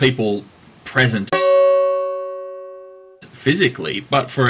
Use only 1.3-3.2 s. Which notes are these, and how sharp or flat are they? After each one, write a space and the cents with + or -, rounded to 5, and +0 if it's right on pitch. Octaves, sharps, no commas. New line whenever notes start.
F#4 +45 C#5 +0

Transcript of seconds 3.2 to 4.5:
physically, but for